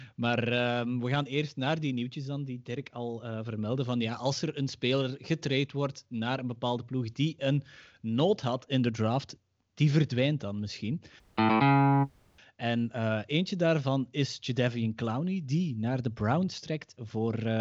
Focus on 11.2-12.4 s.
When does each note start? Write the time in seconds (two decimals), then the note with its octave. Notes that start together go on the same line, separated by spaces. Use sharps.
11.38 A2
11.50 A2
11.61 C#3